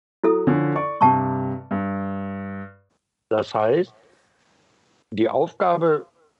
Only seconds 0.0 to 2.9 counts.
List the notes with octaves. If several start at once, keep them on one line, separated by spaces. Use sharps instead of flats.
F#3 E4 A4 D#6
D3 F3 C#4
D5 C#6
G2 C3 G3 G5 A5 C#6
G2